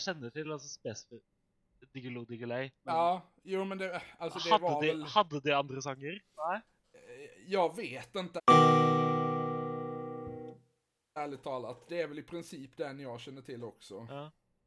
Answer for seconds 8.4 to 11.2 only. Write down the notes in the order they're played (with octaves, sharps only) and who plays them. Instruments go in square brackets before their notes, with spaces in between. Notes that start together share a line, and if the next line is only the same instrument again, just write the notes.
[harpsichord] B2 D#3 [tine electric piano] D6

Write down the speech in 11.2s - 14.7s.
ärligt talat. Det är väl i princip den jag känner till också. Ja.